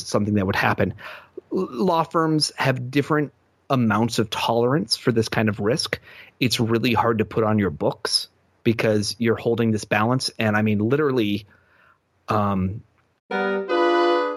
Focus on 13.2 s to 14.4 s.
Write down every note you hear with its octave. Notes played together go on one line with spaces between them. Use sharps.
G3 B3 A#4
D4 F4 G#4 B4